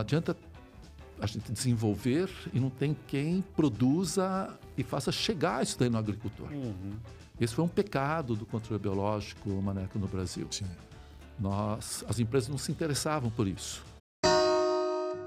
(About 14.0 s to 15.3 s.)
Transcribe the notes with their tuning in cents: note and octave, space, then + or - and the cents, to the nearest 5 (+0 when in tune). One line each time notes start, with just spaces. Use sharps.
D#4 +5 F#4 -30 A#5 +0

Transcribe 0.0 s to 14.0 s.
adianta a gente desenvolver e não tem quem produza e faça chegar isso daí no agricultor. Uhum. Esse foi um pecado do controle biológico, Maneco, no Brasil. Sim. Nós, as empresas não se interessavam por isso.